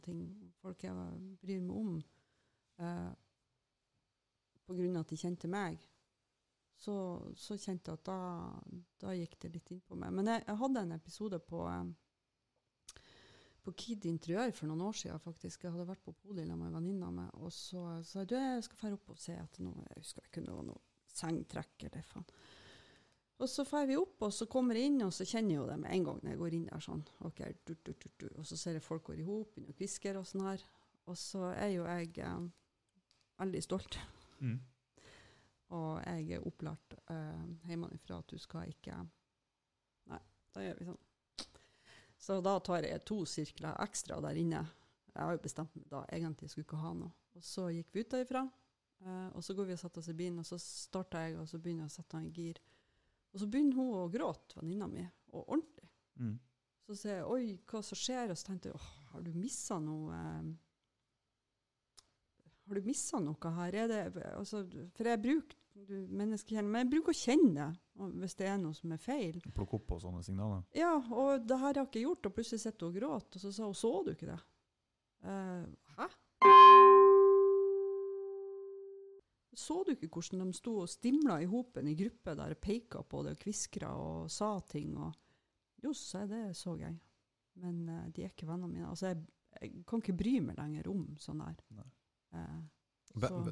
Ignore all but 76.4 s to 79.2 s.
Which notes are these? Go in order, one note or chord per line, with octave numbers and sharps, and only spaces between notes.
G4 C6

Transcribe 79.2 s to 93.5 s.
Så du ikke hvordan de sto og stimla i hopen i gruppe der og peka på det og kviskra og sa ting? og Jo, så er jeg det så jeg. Men eh, de er ikke vennene mine. Altså, jeg, jeg kan ikke bry meg lenger om sånn der. Eh, så